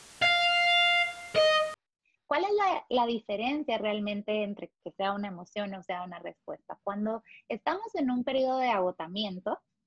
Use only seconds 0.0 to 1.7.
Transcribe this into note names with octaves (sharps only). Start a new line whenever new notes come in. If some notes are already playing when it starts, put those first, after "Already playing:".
F5
D#5